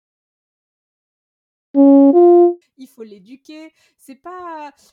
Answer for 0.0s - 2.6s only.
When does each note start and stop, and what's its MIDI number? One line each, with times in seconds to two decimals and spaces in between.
1.75 2.09 61
2.13 2.47 65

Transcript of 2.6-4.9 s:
il faut l'éduquer. C'est pas,